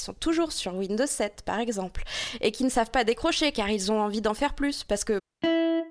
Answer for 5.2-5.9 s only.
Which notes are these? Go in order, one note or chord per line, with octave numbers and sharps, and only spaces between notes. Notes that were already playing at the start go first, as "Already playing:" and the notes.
E4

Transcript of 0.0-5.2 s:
sont toujours sur Windows 7 par exemple et qui ne savent pas décrocher car ils ont envie d'en faire plus parce que